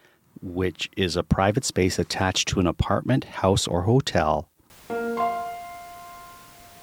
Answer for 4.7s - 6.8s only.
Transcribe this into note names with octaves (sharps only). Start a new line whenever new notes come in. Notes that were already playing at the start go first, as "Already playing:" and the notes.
A#3
F5 C6